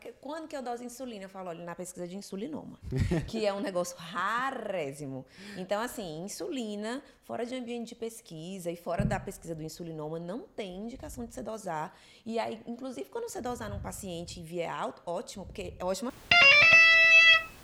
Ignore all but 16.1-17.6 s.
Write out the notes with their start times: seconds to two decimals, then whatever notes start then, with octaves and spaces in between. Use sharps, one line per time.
16.32 F5
16.42 C#5
16.52 D5
16.63 E5
16.73 E5